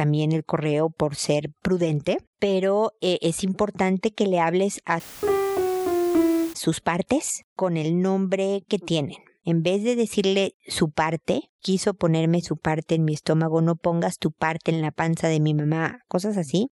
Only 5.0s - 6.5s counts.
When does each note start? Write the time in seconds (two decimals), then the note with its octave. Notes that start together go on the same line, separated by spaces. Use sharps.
5.23 G#4
5.27 G4
5.57 F#4
5.86 F4
6.15 E4